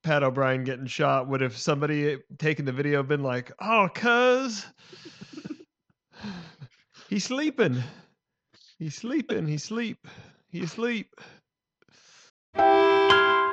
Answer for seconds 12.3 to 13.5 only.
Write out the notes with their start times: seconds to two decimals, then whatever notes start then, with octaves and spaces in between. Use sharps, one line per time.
12.59 E4 G4 E5 G5
13.10 C6 F6 G#6